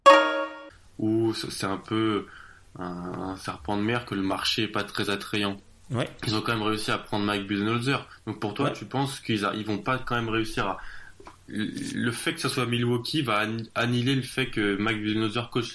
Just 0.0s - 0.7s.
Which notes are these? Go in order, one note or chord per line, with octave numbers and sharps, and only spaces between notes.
D#4 A#4 C#5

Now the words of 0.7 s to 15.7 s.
où c'est un peu un, un serpent de mer que le marché est pas très attrayant, Ouais. ils ont quand même réussi à prendre Mike Budenholzer. Donc pour toi, Ouais. tu penses qu'ils a- ils vont pas quand même réussir à le fait que ça soit Milwaukee va anni- annihiler le fait que Mike Budenholzer coach